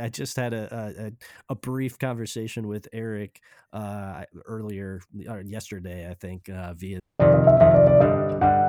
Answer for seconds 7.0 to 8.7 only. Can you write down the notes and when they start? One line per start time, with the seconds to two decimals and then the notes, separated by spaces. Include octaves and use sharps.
7.19 F2 C3 D#3 D5
7.34 D#5
7.47 E5
7.60 F2 C3 D#3 E5
7.74 D5
7.87 D5
8.00 G2 D3 G3 D#5
8.41 G2 D3 G3 F#5